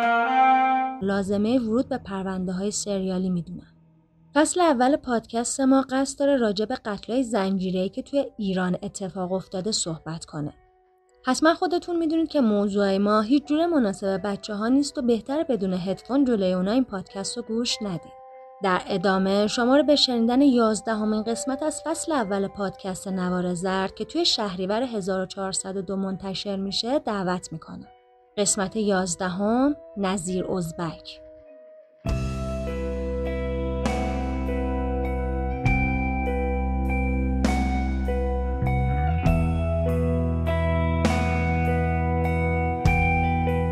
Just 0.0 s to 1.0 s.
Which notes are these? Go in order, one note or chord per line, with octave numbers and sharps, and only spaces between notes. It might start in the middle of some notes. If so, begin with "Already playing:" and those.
Already playing: A#3
C4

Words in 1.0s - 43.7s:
لازمه ورود به پرونده های سریالی می‌دونن. فصل اول پادکست ما قصد داره راجع به قتلای زنجیره‌ای که توی ایران اتفاق افتاده صحبت کنه. حتما خودتون می‌دونید که موضوع ما هیچ جور مناسب بچه ها نیست و بهتر بدون هدفون جلوی اونا این پادکست رو گوش ندید. در ادامه شما رو به شنیدن یازدهمین قسمت از فصل اول پادکست نوار زرد که توی شهریور 1402 منتشر میشه دعوت می‌کنم. قسمت یازدهم نظیر ازبک